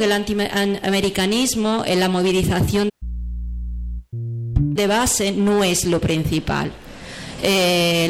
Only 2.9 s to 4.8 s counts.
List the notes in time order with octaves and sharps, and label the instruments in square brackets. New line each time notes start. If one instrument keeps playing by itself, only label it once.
[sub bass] A#1
A#2
[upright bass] D3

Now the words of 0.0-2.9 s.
que el antiamericanismo en la movilización